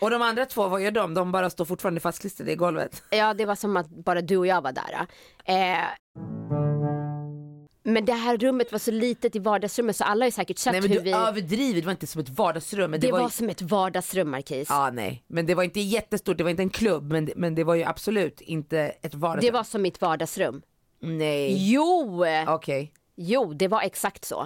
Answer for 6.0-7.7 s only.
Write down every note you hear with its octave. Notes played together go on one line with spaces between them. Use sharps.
A1 A2 E3
D3
D3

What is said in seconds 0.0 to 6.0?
Och de andra två, vad gör de? De bara står fortfarande fastklistrade i golvet. Ja, det var som att bara du och jag var där. Eh,